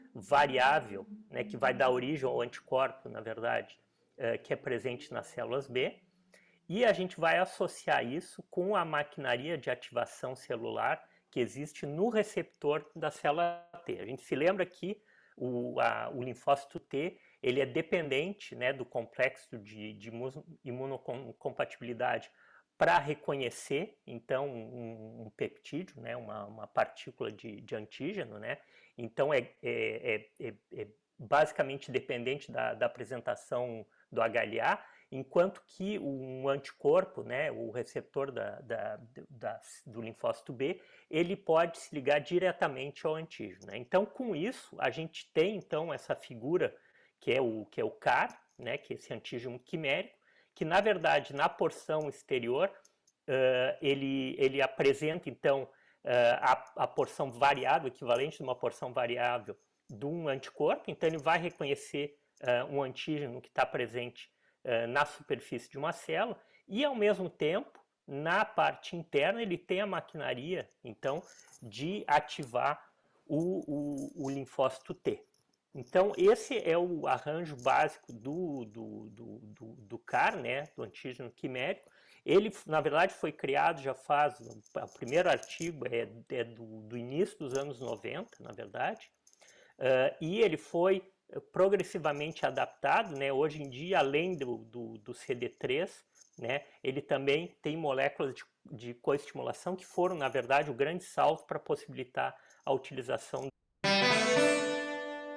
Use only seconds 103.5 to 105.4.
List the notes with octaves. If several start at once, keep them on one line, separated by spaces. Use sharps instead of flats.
G3
B3
A3
D4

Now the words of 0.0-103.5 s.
variável, né, que vai dar origem ao anticorpo, na verdade, é, que é presente nas células B, e a gente vai associar isso com a maquinaria de ativação celular que existe no receptor da célula T. A gente se lembra que o, a, o linfócito T ele é dependente né, do complexo de, de imunocompatibilidade para reconhecer, então, um, um peptídeo, né, uma, uma partícula de, de, antígeno, né? Então, é, é, é, é basicamente dependente da, da, apresentação do HLA, enquanto que um anticorpo, né, o receptor da, da, da, do linfócito B, ele pode se ligar diretamente ao antígeno. Né? Então, com isso, a gente tem então essa figura que é o que é o CAR, né, que é esse antígeno quimérico, que na verdade na porção exterior uh, ele, ele apresenta então uh, a, a porção variável, equivalente de uma porção variável de um anticorpo, então ele vai reconhecer uh, um antígeno que está presente na superfície de uma célula e ao mesmo tempo na parte interna ele tem a maquinaria então de ativar o, o, o linfócito T. Então, esse é o arranjo básico do, do, do, do, do CAR, né, do antígeno quimérico. Ele, na verdade, foi criado já faz. O primeiro artigo é, é do, do início dos anos 90, na verdade, uh, e ele foi progressivamente adaptado. Né, hoje em dia, além do, do, do CD3, né, ele também tem moléculas de, de coestimulação que foram, na verdade, o grande salto para possibilitar a utilização